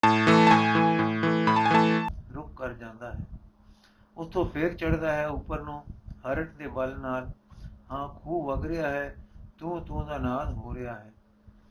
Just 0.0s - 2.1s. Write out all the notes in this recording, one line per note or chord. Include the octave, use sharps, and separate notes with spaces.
A2 A5
E3 A3
A5
A2 G#5
E3 A3
A2
E3 A3
A2 B5
A5
G#5
E3 A3 A5